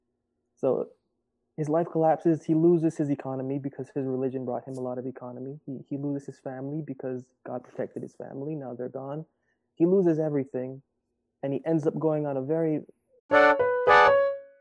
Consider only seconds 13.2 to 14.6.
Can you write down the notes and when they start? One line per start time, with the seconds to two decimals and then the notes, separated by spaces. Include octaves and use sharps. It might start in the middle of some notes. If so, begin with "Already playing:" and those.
13.31 D4 A4 C#5 D5 F#5
13.59 B4
13.87 G#4 B4 D5 F#5 A5
14.06 C#5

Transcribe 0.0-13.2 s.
so his life collapses he loses his economy because his religion brought him a lot of economy. He, he loses his family because god protected his family. Now they're gone. He loses everything and he ends up going on a very